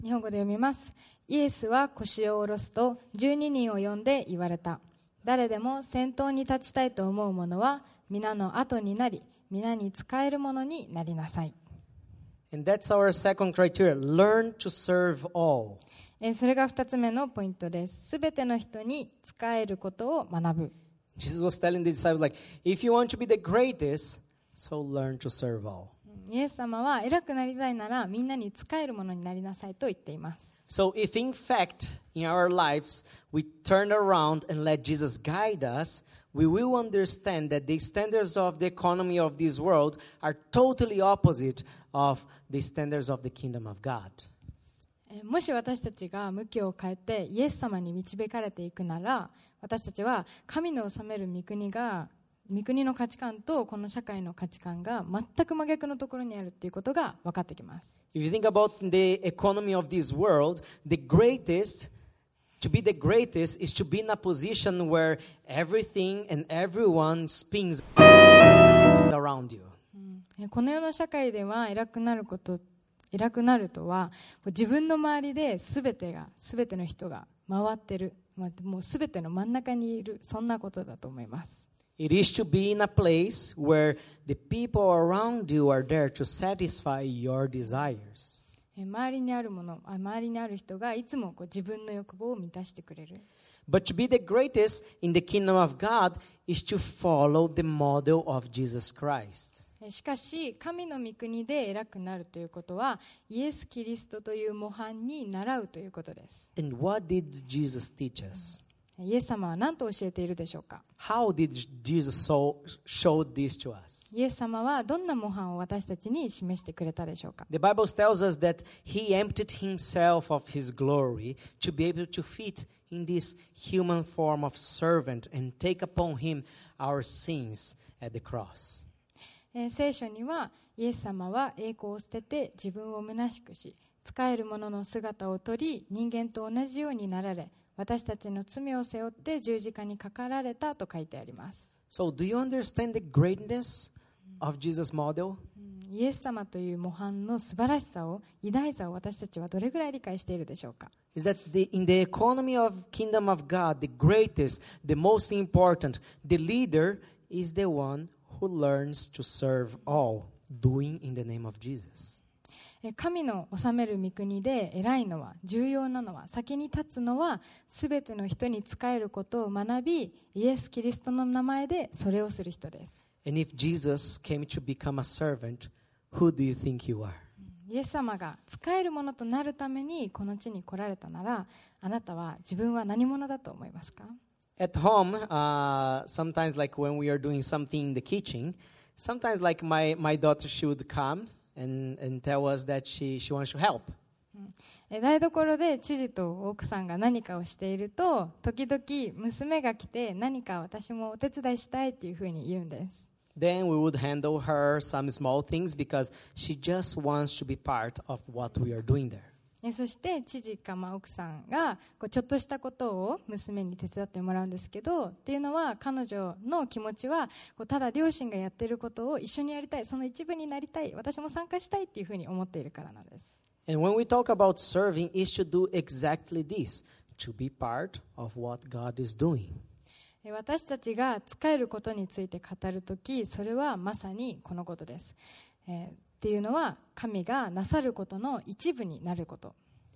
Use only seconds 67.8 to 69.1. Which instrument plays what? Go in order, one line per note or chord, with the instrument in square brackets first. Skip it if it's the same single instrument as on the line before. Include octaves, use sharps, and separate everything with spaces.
[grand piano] F#2 D#3 G3 B3 E4 [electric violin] D#5
[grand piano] E2 B2 G3 D#4 G4 [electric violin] E5
[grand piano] G2 E3 B3 D#4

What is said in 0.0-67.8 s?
う日本語で読みます イエスは腰を下ろすと12人を呼んで言われた 誰でも先頭に立ちたいと思う者は皆の後になり皆に仕える者になりなさい And that's our second criteria learn to serve all. えーそれが2つ目のポイントですすべての人に仕えることを学ぶ Jesus was telling the disciples, like, if you want to be the greatest, so learn to serve all. イエス様は偉くなりたいならみんなに仕えるものになりなさいと言っています So, if in fact in our lives we turn around and let Jesus guide us, we will understand that the standards of the economy of this world are totally opposite of the standards of the kingdom of God. えーもし私たちが向きを変えてイエス様に導かれていくなら私たちは神の治める御国が 御国の価値観とこの社会の価値観が全く真逆のところにあるっていうことが分かってきます If you think about the economy of this world, the greatest, to be the greatest, is to be in a position where everything and everyone spins